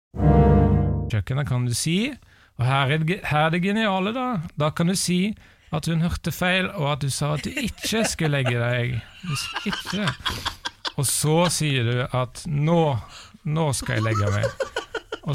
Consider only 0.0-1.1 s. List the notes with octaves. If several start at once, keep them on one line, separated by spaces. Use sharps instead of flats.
C#2 G2 D3 D#3 A#3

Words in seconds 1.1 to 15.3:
kjøkkenet, kan du si Og her er, det, her er det geniale, da. Da kan du si at hun hørte feil, og at du sa at du ikke skulle legge deg. Hvis ikke. Og så sier du at nå, nå skal jeg legge meg. Og